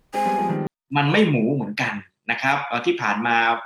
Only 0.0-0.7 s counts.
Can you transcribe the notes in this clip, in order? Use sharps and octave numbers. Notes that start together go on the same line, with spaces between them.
G#3 C4 G#5
G3 B3
F3 G#3
D#3 G3